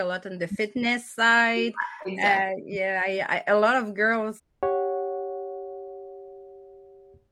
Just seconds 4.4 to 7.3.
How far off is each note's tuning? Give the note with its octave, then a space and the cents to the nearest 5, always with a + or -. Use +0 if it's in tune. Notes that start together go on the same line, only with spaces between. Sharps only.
G4 +0 C#5 +0 F#5 -10